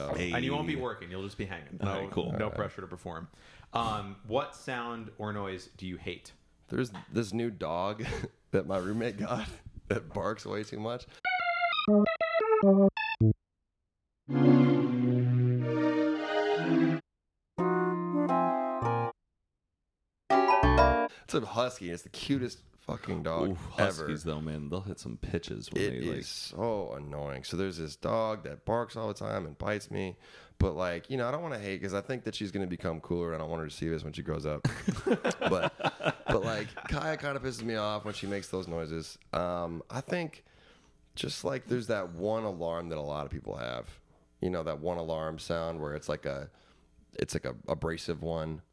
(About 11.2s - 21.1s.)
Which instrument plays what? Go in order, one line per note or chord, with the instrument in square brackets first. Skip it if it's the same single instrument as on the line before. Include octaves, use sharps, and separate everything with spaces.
[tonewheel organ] F#5
F5
D#6
G#3
E5
E5
A4
G3
A5
A2
[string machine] C#3 B3 C#4 D4 F4 C6
B2
D#4 A#4 D5
G#4 D#5 F5 G5 A#5 F#6
D#3 E3 C4 E4
[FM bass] F3 [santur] D#4 F4 [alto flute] F#4
[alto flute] D4
[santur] C4 G#5 [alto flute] E5
[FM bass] A#2 [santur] A#4 D5 [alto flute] G#5
[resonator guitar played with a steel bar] C#4 G4 [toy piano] F#4 E5
[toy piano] C#5 A5 B5
[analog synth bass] C2 [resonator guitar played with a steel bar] A3 [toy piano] D4 C#6
[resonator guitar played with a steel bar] A#3 [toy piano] D5 E5 B5